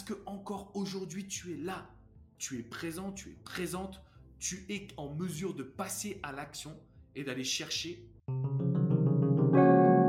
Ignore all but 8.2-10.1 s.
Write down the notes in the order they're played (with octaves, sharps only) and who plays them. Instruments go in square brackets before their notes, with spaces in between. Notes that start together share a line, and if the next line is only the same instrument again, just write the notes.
[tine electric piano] C3
C#3
C#3 F3
D#3 F#3
C3 D#3
C#3
C#3
C3 D#3
[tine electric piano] C#3 F3 [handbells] C#4 F#4 C#5 F#5
[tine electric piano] A#3
F3 G#3
F#3 A#3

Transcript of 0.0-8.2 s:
que encore aujourd'hui, tu es là, tu es présent, tu es présente, tu es en mesure de passer à l'action et d'aller chercher